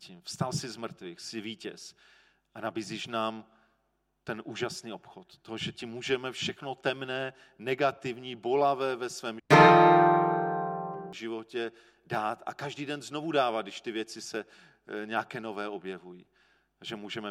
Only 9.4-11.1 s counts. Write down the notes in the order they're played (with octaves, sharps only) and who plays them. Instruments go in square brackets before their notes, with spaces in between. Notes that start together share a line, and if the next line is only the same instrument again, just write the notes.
[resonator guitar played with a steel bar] D#3 F3 G3 F4 A4 A#4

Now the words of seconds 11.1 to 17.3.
životě dát a každý den znovu dávat, když ty věci se eh, nějaké nové objevují. Že můžeme